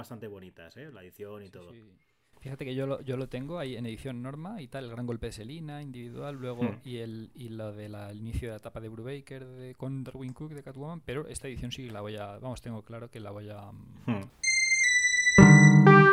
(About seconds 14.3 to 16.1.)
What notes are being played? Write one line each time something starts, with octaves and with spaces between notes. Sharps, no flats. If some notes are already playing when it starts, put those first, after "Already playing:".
C7
B6
D3 D#3 G3
G4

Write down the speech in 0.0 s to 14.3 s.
bastante bonitas, ¿eh? la edición y Sí, todo. sí. Fíjate que yo lo, yo lo tengo ahí en edición norma y tal, el gran golpe de Selina, individual, luego Hmm. y el y lo del inicio de la etapa de Brubaker de, con Darwin Cook de Catwoman, pero esta edición sí la voy a, vamos, tengo claro que la voy a, mm, Hmm.